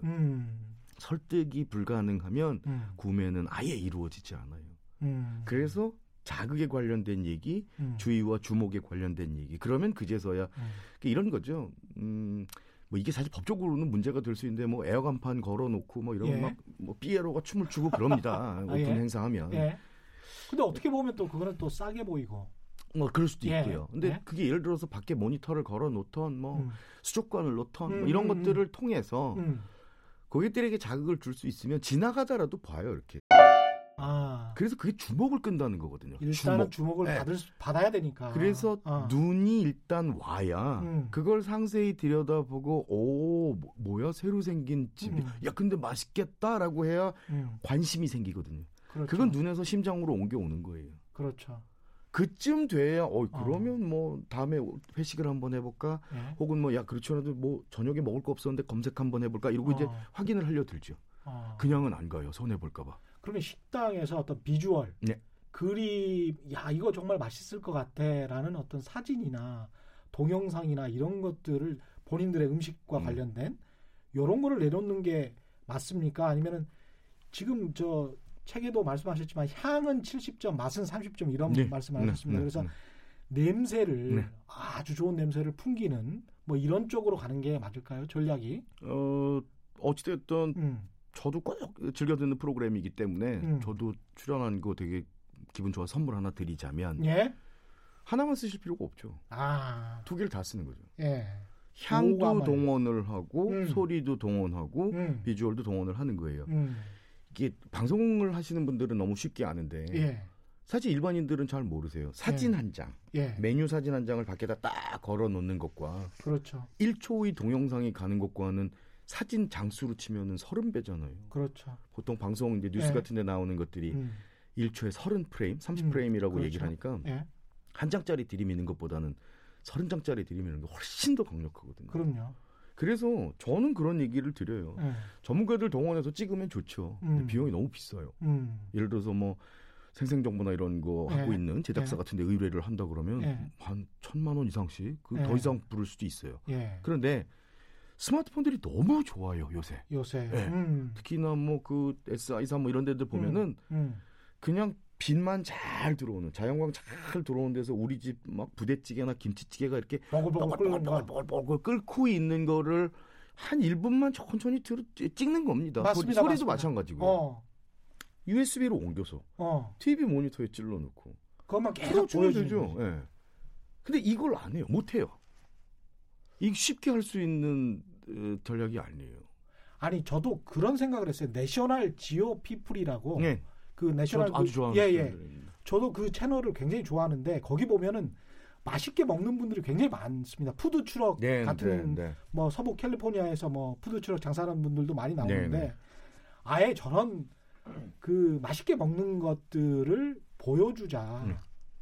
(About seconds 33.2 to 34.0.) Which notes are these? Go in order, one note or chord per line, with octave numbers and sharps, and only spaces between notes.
D5 F5 F#5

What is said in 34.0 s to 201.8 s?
아. 그래서 그게 주목을 끈다는 거거든요. 일단은 주목. 주목을 네. 받을 수- 받아야 되니까. 그래서 어. 눈이 일단 와야 음. 그걸 상세히 들여다보고 오 뭐- 뭐야 새로 생긴 집이 음. 야 근데 맛있겠다라고 해야 음. 관심이 생기거든요. 그렇죠. 그건 눈에서 심장으로 옮겨 오는 거예요. 그렇죠. 그쯤 돼야 어 그러면 뭐 다음에 회식을 한번 해볼까 예. 혹은 뭐 야 그렇지않아도 뭐 저녁에 먹을 거 없었는데 검색 한번 해볼까 이러고 이제 어. 확인을 하려 들죠. 어. 그냥은 안 가요 손해 볼까봐. 그러면 식당에서 어떤 비주얼, 네. 그림, 야 이거 정말 맛있을 것 같아라는 어떤 사진이나 동영상이나 이런 것들을 본인들의 음식과 음. 관련된 이런 거를 내놓는 게 맞습니까? 아니면은 지금 저 책에도 말씀하셨지만 향은 70점, 맛은 30점 이런 네. 말씀을 네, 하셨습니다. 네, 그래서 네. 냄새를 네. 아주 좋은 냄새를 풍기는 뭐 이런 쪽으로 가는 게 맞을까요? 전략이? 어 어찌됐든 음. 저도 꼭 즐겨 듣는 프로그램이기 때문에 음. 저도 출연한 거 되게 기분 좋아 선물 하나 드리자면 예. 하나만 쓰실 필요가 없죠. 아. 두 개를 다 쓰는 거죠. 예. 향도. 동원을 하고 음. 소리도 동원하고 음. 비주얼도 동원을 하는 거예요. 음. 이게 방송을 하시는 분들은 너무 쉽게 아는데 예. 사실 일반인들은 잘 모르세요. 사진 예. 한 장, 예. 메뉴 사진 한 장을 밖에다 딱 걸어 놓는 것과 그렇죠. 1초의 동영상이 가는 것과는 사진 장수로 치면은 30배잖아요. 그렇죠. 보통 방송 이제 뉴스 예. 같은 데 나오는 것들이 음. 1초에 30프레임, 30프레임이라고 음, 그렇죠. 얘기를 하니까 예. 한 장짜리 들이미는 것보다는 30장짜리 들이미는 게 훨씬 더 강력하거든요. 그럼요. 그래서 저는 그런 얘기를 드려요. 예. 전문가들 동원해서 찍으면 좋죠. 근데 음. 비용이 너무 비싸요. 음. 예를 들어서 뭐 생생정보나 이런 거 예. 하고 있는 제작사 예. 같은 데 의뢰를 한다 그러면 예. 한 천만 원 이상씩 그더 예. 이상 부를 수도 있어요. 예. 그런데 스마트폰들이 너무 좋아요, 요새. 요새. 예. 음. 특히나 뭐 그 SI3 뭐 이런 데들 보면은 음. 그냥 빛만 잘 들어오는 자연광 잘 들어오는 데서 우리 집 막 부대찌개나 김치찌개가 이렇게 버글버글 끓는 거. 뽀글뽀글뽀글 끓고 있는 거를 한 1분만 천천히 들, 찍는 겁니다. 맞습니다, 소리, 맞습니다. 도 마찬가지고요. 어. USB로 옮겨서 어. TV 모니터에 찔러 놓고 그것만 계속. 거지. 예. 근데 이걸 안 해요. 못 해요. 이 쉽게 할 수 있는 어, 전략이 아니에요. 아니 저도 그런 생각을 했어요. 내셔널 지오 피플이라고 네. 그 내셔널 저도 아주 그- 좋아하는 예, 예. 분들입니다. 저도 그 채널을 굉장히 좋아하는데 거기 보면은 맛있게 먹는 분들이 굉장히 많습니다. 푸드 트럭 네, 같은 네, 네. 뭐 서부 캘리포니아에서 뭐 푸드 트럭 장사하는 분들도 많이 나오는데 네, 네. 아예 저런 그 맛있게 먹는 것들을 보여주자. 네.